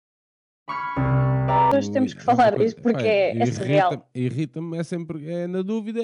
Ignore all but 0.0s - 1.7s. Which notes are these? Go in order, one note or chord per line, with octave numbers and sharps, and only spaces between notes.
B5 C#6 F6 G#6
C2
B4 D5 E5 G5 A#5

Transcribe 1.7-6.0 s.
hoje temos que falar disso porque é, é surreal. Irrita-me, é sempre, é na dúvida,